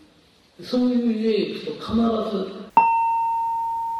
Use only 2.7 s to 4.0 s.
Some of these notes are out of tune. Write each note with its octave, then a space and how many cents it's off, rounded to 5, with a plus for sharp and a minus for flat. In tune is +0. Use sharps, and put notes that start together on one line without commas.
A#5 -30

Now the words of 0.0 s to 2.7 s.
そういう家へ行くと必ず